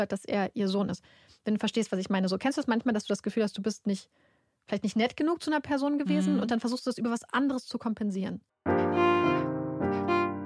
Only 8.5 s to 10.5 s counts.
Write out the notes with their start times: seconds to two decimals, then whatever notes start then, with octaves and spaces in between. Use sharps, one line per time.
8.66 G2 F3 A#3 G4
8.94 F4
9.23 C3 D#3 C4
9.80 G2 G3 A#3 G4
10.08 F4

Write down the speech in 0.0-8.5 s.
hat, dass er ihr Sohn ist. Wenn du verstehst, was ich meine. So kennst du es manchmal, dass du das Gefühl hast, du bist nicht vielleicht nicht nett genug zu einer Person gewesen mhm. und dann versuchst du es über was anderes zu kompensieren.